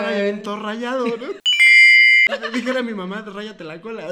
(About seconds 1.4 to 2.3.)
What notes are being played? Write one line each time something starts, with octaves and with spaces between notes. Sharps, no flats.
F#7
D7
C7
B6